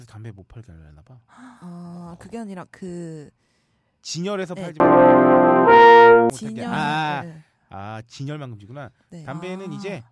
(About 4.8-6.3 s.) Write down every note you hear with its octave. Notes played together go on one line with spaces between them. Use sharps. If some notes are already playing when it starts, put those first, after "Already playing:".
Already playing: C2 C3 F3 C4 D4
A#2 A#3 A#4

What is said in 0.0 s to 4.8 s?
담배 못 팔게 하려나 봐. 아 그게 아니라 그 진열해서 네, 팔지